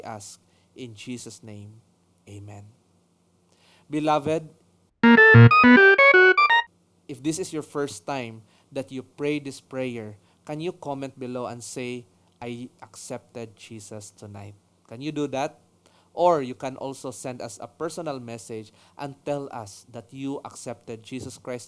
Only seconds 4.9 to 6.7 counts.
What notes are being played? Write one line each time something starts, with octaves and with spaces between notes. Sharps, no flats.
A#3
A4
A#2
D#6
B3
G4
C#5
F#4
D6
A#5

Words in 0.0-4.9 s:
ask in Jesus' name. Amen. Beloved,